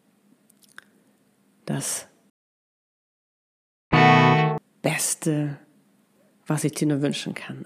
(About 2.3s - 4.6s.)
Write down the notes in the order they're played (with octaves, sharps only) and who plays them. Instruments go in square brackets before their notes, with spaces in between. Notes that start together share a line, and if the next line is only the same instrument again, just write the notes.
[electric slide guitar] B2 B3 [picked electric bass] D#3 [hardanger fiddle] A3 [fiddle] F#4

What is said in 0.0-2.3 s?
das